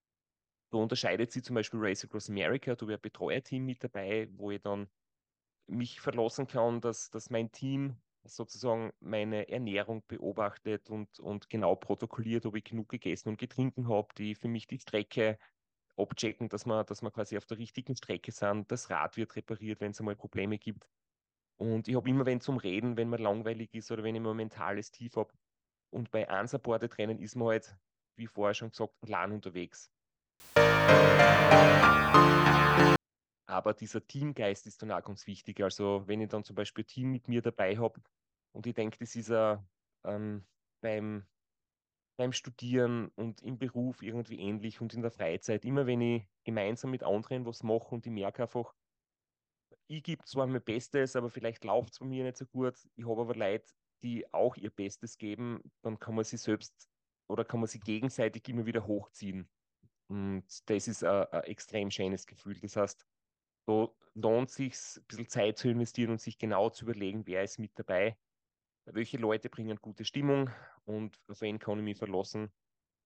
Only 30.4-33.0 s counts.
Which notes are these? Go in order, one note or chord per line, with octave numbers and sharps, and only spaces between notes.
G#1 A#4 D5
G2 D3 C5 D#5
G#1 D5 F5
G2 D3 D#5 G5
D2 D6 F6
D3 F3 C6 D#6
D2
D3 F3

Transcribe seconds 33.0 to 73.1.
Aber dieser Teamgeist ist dann auch ganz wichtig. Also wenn ich dann zum Beispiel ein Team mit mir dabei habe und ich denke, das ist ja ähm, beim, beim Studieren und im Beruf irgendwie ähnlich und in der Freizeit, immer wenn ich gemeinsam mit anderen was mache und ich merke einfach, ich gebe zwar mein Bestes, aber vielleicht läuft es bei mir nicht so gut. Ich habe aber Leute, die auch ihr Bestes geben, dann kann man sie selbst oder kann man sie gegenseitig immer wieder hochziehen. Und das ist ein, ein extrem schönes Gefühl. Das heißt, da lohnt es sich, ein bisschen Zeit zu investieren und sich genau zu überlegen, wer ist mit dabei, welche Leute bringen gute Stimmung und auf wen kann ich mich verlassen.